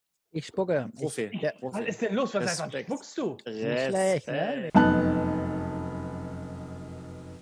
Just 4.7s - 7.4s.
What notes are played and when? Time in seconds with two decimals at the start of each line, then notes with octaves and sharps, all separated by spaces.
4.75 F1 F#2 B3 D#4 A5 F#6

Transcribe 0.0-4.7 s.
Ich spucke. Profi. Ich, ja, Was ist denn los? Was, seit wann spuckst du? nicht schlecht, ne?